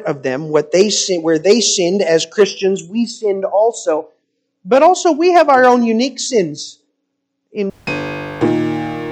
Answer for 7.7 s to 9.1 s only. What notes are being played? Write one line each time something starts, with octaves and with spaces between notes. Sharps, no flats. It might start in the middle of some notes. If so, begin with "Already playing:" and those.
G1 D#7
A#2 D#3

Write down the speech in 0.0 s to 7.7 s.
of them. What they sin, where they sinned as Christians, we sinned also. But also we have our own unique sins in